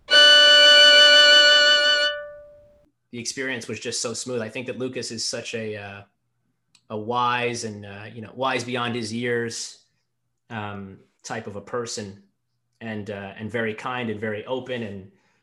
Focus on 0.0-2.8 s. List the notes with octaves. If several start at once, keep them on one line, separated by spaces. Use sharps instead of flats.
D5 F#6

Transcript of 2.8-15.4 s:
the experience was just so smooth. I think that Lucas is such a uh, a wise and uh, you know wise beyond his years um, type of a person, and uh, and very kind and very open and